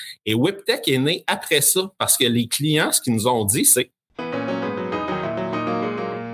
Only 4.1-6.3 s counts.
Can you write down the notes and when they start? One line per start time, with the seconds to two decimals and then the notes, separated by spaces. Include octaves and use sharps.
4.19 E3 B3
4.32 A#2 C#4
4.48 F#3 C#4
4.62 G#2 B3
4.77 F#3
4.92 E2 D#4
5.08 D#3 F#3 D#4
5.23 A#2 E4
5.37 F#3
5.52 A#2 D#4
5.67 F#3 A#3
5.82 A#2 G#3
5.98 F#3 A#3
6.12 A#2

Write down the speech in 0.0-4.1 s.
Et WebTech est né après ça parce que les clients, ce qu'ils nous ont dit, c'est